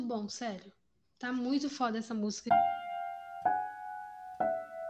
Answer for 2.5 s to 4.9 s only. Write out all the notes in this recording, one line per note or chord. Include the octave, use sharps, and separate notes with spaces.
F5 G5
F#5 G#5
E5 F#5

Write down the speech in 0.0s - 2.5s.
bom, sério. Tá muito foda essa música,